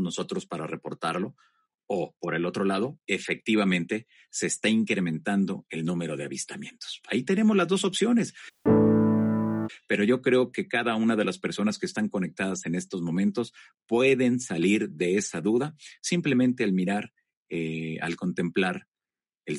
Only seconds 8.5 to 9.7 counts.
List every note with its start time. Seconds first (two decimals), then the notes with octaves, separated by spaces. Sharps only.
8.66 A2 E3 A3 D4